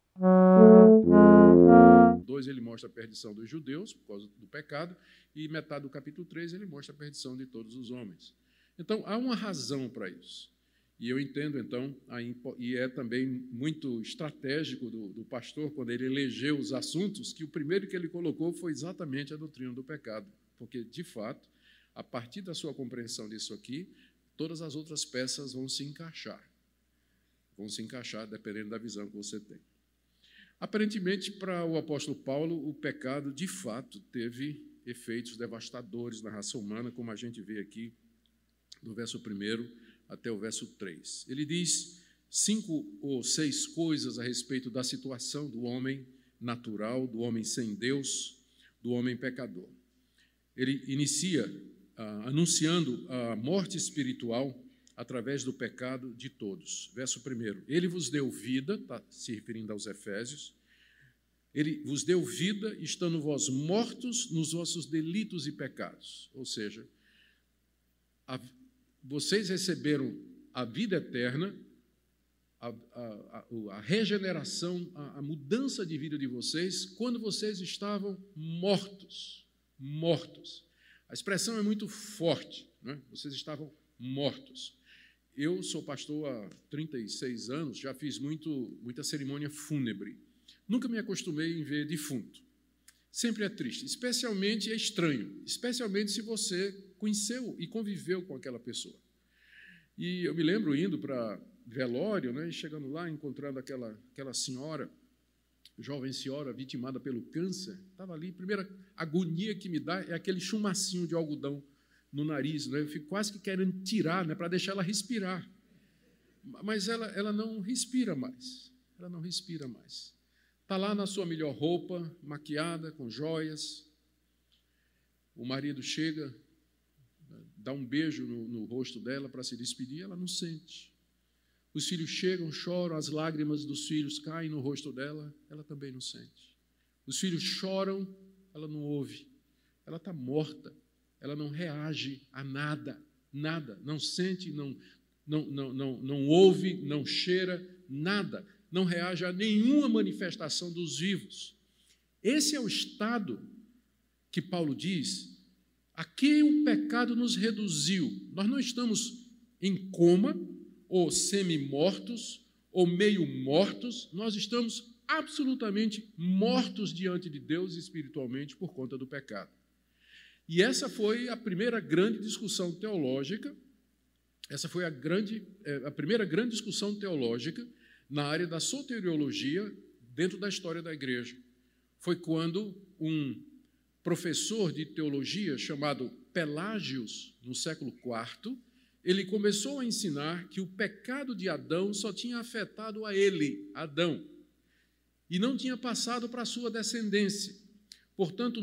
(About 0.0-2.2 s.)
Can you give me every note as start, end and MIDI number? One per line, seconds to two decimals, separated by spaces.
0.18 0.88 54
0.58 0.98 57
1.05 2.19 41
1.05 1.51 56
1.61 2.11 58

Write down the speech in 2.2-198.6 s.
2 ele mostra a perdição dos judeus por causa do pecado, e metade do capítulo 3 ele mostra a perdição de todos os homens. Então há uma razão para isso. E eu entendo, então, a, e é também muito estratégico do, do pastor, quando ele elegeu os assuntos, que o primeiro que ele colocou foi exatamente a doutrina do pecado. Porque, de fato, a partir da sua compreensão disso aqui, todas as outras peças vão se encaixar vão se encaixar dependendo da visão que você tem. Aparentemente, para o apóstolo Paulo, o pecado de fato teve efeitos devastadores na raça humana, como a gente vê aqui do verso 1 até o verso 3. Ele diz cinco ou seis coisas a respeito da situação do homem natural, do homem sem Deus, do homem pecador. Ele inicia ah, anunciando a morte espiritual através do pecado de todos. Verso 1. Ele vos deu vida, está se referindo aos Efésios. Ele vos deu vida, estando vós mortos nos vossos delitos e pecados. Ou seja, a, vocês receberam a vida eterna, a, a, a regeneração, a, mudança de vida de vocês, quando vocês estavam mortos. Mortos. A expressão é muito forte, né? vocês estavam mortos. Eu sou pastor há 36 anos, já fiz muito, muita cerimônia fúnebre. Nunca me acostumei em ver defunto. Sempre é triste, especialmente é estranho, especialmente se você conheceu e conviveu com aquela pessoa. E eu me lembro indo para velório, né, chegando lá, encontrando aquela, aquela senhora, jovem senhora vitimada pelo câncer, estava ali. Primeira agonia que me dá é aquele chumacinho de algodão no nariz, né? eu fico quase que querendo tirar né, para deixar ela respirar. Mas ela, ela não respira mais, ela não respira mais. Está lá na sua melhor roupa, maquiada, com joias. O marido chega, dá um beijo no, no rosto dela para se despedir, ela não sente. Os filhos chegam, choram, as lágrimas dos filhos caem no rosto dela, ela também não sente. Os filhos choram, ela não ouve. Ela está morta, ela não reage a nada, nada, não sente, não, não, não, não, não ouve, não cheira, nada não reage a nenhuma manifestação dos vivos. Esse é o estado que Paulo diz, a que o pecado nos reduziu. Nós não estamos em coma, ou semi-mortos, ou meio mortos, nós estamos absolutamente mortos diante de Deus espiritualmente por conta do pecado. E essa foi a primeira grande discussão teológica, essa foi a, grande, eh, a primeira grande discussão teológica na área da soteriologia dentro da história da igreja. Foi quando um professor de teologia chamado Pelágios, no século IV, ele começou a ensinar que o pecado de Adão só tinha afetado a ele, Adão, e não tinha passado para a sua descendência. Portanto,